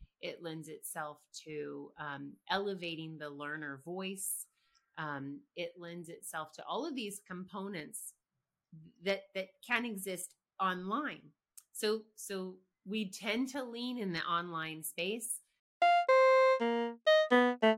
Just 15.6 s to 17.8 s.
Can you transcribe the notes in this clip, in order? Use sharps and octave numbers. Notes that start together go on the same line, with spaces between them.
F5
C5
A#3
D#5
B3
A3